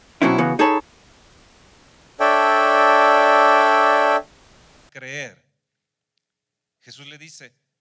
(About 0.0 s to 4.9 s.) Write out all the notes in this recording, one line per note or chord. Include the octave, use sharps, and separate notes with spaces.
B2 F#3 C4 C#4 E4
C#3 E3 B3 F#4
D#4 G#4 A4 C#5 A5 B5
D4 A4 C#5 D5 E5 G5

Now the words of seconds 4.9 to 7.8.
creer. Jesús le dice,